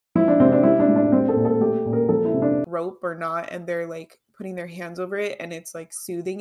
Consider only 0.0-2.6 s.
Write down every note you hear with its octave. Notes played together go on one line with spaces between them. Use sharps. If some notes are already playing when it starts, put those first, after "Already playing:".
F3 E4
D4
C3 C4
D4
G3 E4
D4
A2
D4
G3 C4
A4
A#2
A4
A3 G4
A#2
A#4
F3 A4
E4
C3
D4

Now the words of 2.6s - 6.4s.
rope or not and they're like putting their hands over it and it's like soothing